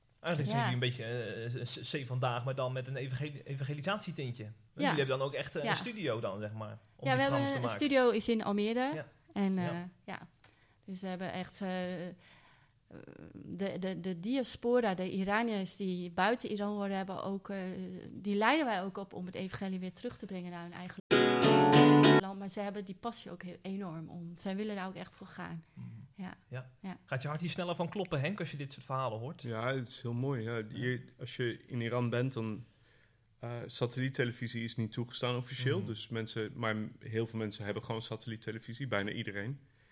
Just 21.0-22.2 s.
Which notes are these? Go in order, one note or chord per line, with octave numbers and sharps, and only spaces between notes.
B2 G#3 C#4 G#4
C#3 F#3 A3 D4
D3 G#3 B3 D4
A3 C#4 F#4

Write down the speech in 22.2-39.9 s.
land. Maar ze hebben die passie ook heel enorm om. Zij willen daar ook echt voor gaan. Mm. Ja. Ja. Ja. Gaat je hart hier sneller van kloppen, Henk, als je dit soort verhalen hoort? Ja, het is heel mooi. Ja. Je, als je in Iran bent, dan... Uh, satelliettelevisie is niet toegestaan officieel. Mhm. Dus mensen, maar heel veel mensen hebben gewoon satelliettelevisie, bijna iedereen.